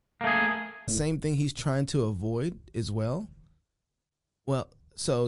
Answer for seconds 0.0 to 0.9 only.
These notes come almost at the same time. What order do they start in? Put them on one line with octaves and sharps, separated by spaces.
A#3 A3 G#4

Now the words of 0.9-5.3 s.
same thing he's trying to avoid as well? Well so